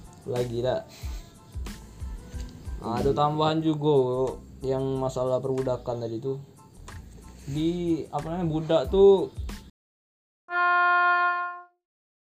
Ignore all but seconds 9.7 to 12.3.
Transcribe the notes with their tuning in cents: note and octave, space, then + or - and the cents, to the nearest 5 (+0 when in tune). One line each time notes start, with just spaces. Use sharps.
F4 +20